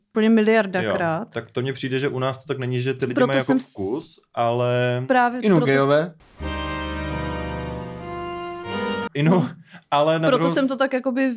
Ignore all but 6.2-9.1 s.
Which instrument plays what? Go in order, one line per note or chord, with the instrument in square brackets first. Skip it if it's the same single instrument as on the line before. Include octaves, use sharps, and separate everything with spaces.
[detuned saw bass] D2 [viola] G3 D#4 [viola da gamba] D4 G4 C5
[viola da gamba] B2 F3
[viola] F4
[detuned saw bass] G2 [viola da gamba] G3 G#3 B3 [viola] A#4